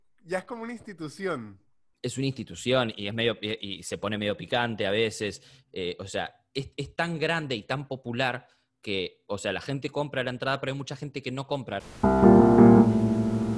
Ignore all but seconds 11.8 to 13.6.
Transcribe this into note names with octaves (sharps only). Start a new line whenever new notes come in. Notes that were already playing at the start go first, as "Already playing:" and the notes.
C2
A#2 G3 A#3 F4
C2
A#2 G3 A#3 F4
A2